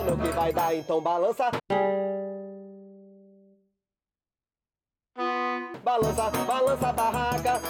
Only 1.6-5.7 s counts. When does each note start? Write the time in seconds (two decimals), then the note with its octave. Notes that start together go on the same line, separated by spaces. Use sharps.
1.70 G3 G#4
5.18 B3 F4